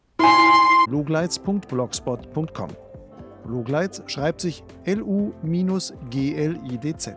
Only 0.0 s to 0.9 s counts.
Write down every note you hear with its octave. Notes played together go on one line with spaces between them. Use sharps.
E4 G#5 C6